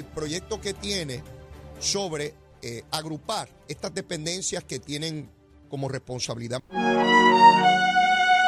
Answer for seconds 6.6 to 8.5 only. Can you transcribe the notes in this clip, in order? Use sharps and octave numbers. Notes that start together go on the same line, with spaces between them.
D#3 F#3 A#3 G#5
B5
A#5
F#5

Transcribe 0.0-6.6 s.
proyecto que tiene sobre eh, agrupar estas dependencias que tienen como responsabilidad